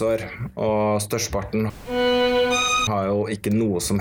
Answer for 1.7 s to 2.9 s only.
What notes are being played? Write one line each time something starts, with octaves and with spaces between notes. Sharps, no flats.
B3
D#6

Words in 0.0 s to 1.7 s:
år. Og størsteparten